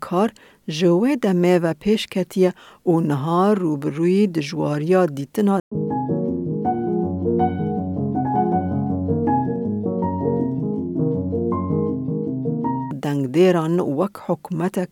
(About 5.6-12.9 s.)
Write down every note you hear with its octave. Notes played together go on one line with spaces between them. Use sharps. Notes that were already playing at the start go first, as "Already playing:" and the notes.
D#3 G#3
C3 G#5
D#3 F#3 A#3
F2
D#3 G#3
A#2 F#5
F3 G#3
F#2
F3 A#3
F#2 F#5
D#3 G#3
F#2
C#3 G#3
C3 F#5
G#5
F3 G#3 F#5
F#2 F#5
C#3 G#3
F#2
D#3 A#3
C3 G#5
F#3 A#3
G#2
F#3 A#3
F#2 A#5
C#3 F#3 A#3
C3
D#3 G#3
F2
C3 D#3
F#2
F3 A#3
F#2 C6
D#3 G#3
C3
D#3 G#3
C3
D#3 A#3
C3 A#5